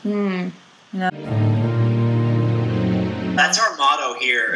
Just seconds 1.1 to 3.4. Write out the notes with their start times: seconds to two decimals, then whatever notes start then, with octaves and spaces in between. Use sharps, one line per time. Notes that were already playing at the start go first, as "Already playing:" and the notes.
Already playing: D3 G3 A#3 D#4
1.25 A2
1.60 A#2
2.30 F#2 F#3 A3 C4 D#4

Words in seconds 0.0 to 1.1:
Mm. Know?